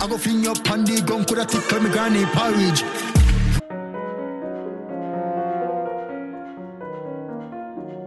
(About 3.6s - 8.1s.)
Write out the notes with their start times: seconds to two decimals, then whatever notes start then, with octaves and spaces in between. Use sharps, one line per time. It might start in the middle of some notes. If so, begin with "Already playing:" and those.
Already playing: D#4
3.70 F#3
3.94 G#3 B4
4.18 C#4
4.42 F#3 D#4
4.66 G#3
4.89 F3 C#4
5.13 F#3
5.37 F#4
5.61 B3
5.85 A#4
6.09 C#4
6.33 F4
6.57 F#3
6.81 D#3 B4
7.05 C#4
7.28 A#3
7.52 F4
7.76 D#3 F#3